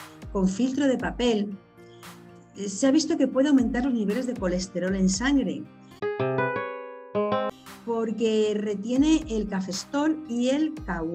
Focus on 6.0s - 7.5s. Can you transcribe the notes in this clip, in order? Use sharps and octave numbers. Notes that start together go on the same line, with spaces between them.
G#4
C3
B4
C#5
G#3
C4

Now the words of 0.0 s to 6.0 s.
con filtro de papel eh, se ha visto que puede aumentar los niveles de colesterol en sangre